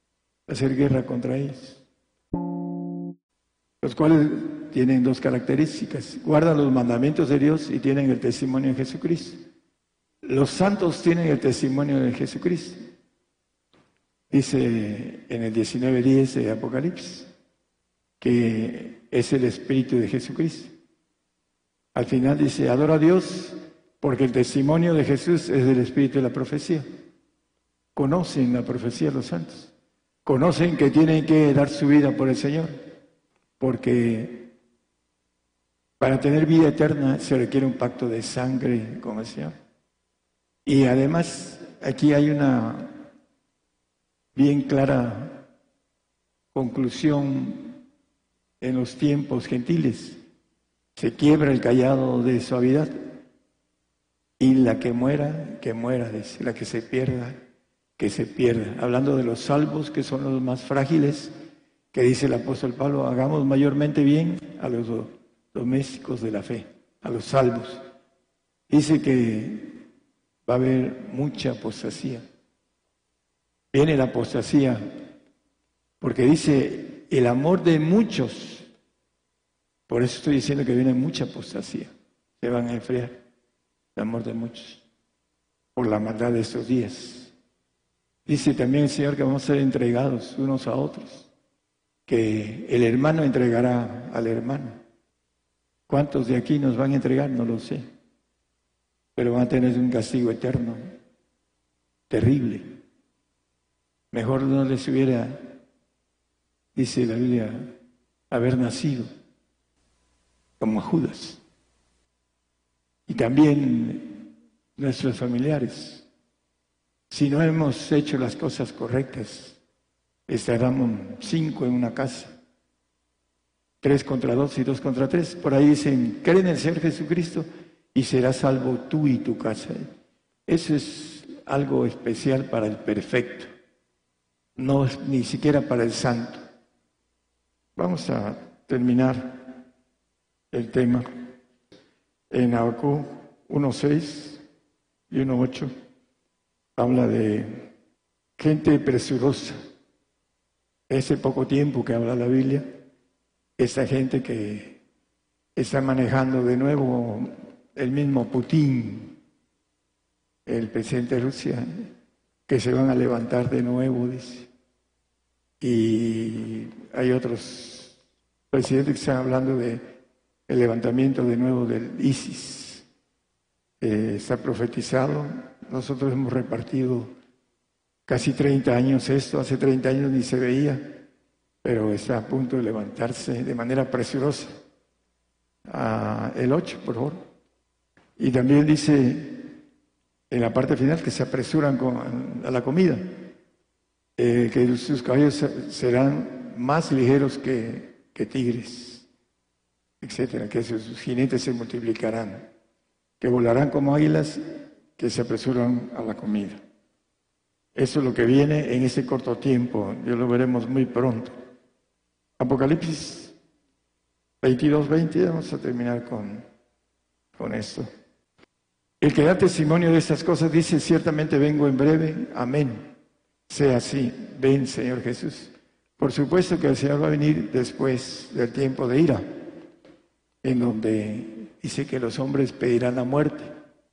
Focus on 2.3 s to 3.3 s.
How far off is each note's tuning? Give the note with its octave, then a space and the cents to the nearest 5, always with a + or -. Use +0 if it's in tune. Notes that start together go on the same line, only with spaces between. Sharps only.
F3 +0 C#4 +35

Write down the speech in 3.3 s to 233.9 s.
los cuales tienen dos características, guardan los mandamientos de Dios y tienen el testimonio de Jesucristo. Los santos tienen el testimonio de Jesucristo. Dice en el 19.10 de Apocalipsis que es el Espíritu de Jesucristo. Al final dice, adora a Dios porque el testimonio de Jesús es del Espíritu de la profecía. Conocen la profecía los santos. Conocen que tienen que dar su vida por el Señor. Porque para tener vida eterna se requiere un pacto de sangre con el Señor. Y además aquí hay una bien clara conclusión en los tiempos gentiles. Se quiebra el callado de suavidad y la que muera, que muera, la que se pierda, que se pierda. Hablando de los salvos, que son los más frágiles, que dice el apóstol Pablo, hagamos mayormente bien a los domésticos de la fe, a los salvos. Dice que va a haber mucha apostasía viene la apostasía, porque dice el amor de muchos, por eso estoy diciendo que viene mucha apostasía, se van a enfriar el amor de muchos, por la maldad de estos días. Dice también el Señor que vamos a ser entregados unos a otros, que el hermano entregará al hermano. ¿Cuántos de aquí nos van a entregar? No lo sé, pero van a tener un castigo eterno, terrible. Mejor no les hubiera, dice la Biblia, haber nacido como Judas. Y también nuestros familiares. Si no hemos hecho las cosas correctas, estarán cinco en una casa, tres contra dos y dos contra tres. Por ahí dicen, creen en el Señor Jesucristo y serás salvo tú y tu casa. Eso es algo especial para el perfecto no es ni siquiera para el santo. Vamos a terminar el tema en Abacú 1.6 y 1.8. Habla de gente presurosa. Ese poco tiempo que habla la Biblia, esa gente que está manejando de nuevo el mismo Putin, el presidente de Rusia, que se van a levantar de nuevo, dice. Y hay otros presidentes que están hablando de el levantamiento de nuevo del ISIS. Eh, está profetizado. Nosotros hemos repartido casi 30 años esto, hace 30 años ni se veía, pero está a punto de levantarse de manera presurosa. a el 8, por favor. Y también dice en la parte final que se apresuran con, a la comida, eh, que sus caballos serán más ligeros que, que tigres, etcétera, que sus jinetes se multiplicarán, que volarán como águilas, que se apresuran a la comida. Eso es lo que viene en ese corto tiempo, ya lo veremos muy pronto. Apocalipsis 22, 20, vamos a terminar con, con esto. El que da testimonio de estas cosas dice, ciertamente vengo en breve, amén. Sea así, ven Señor Jesús. Por supuesto que el Señor va a venir después del tiempo de ira, en donde dice que los hombres pedirán la muerte